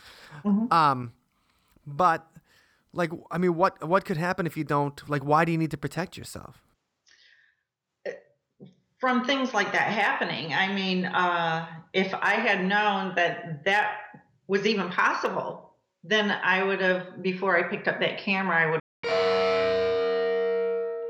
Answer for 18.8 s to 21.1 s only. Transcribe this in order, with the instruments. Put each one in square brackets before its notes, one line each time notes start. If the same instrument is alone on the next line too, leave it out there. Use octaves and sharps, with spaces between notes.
[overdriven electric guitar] A#4 E5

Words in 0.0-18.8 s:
Mm-hmm. Um, but like i mean what what could happen if you don't like why do you need to protect yourself from things like that happening i mean uh, if i had known that that was even possible then i would have before i picked up that camera i would